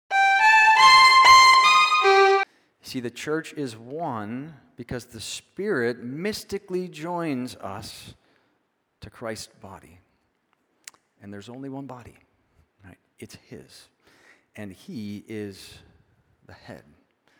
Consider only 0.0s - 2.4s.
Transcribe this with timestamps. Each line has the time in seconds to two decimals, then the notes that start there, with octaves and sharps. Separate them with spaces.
0.12 G5
0.41 A5
0.78 C6
1.25 C6
1.65 D#6
2.02 G4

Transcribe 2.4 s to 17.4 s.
See, the church is one because the Spirit mystically joins us to Christ's body. And there's only one body, right? It's His. And He is the head.